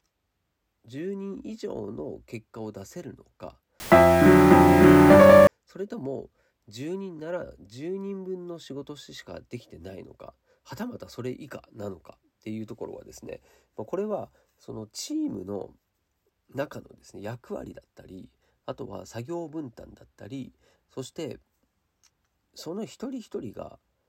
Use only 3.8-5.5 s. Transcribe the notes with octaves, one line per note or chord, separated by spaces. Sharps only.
F2 E5
D3 F#3
F2
D3 F#3
G2 D5
C#5
D5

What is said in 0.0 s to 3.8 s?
10人以上の結果を出せるのか、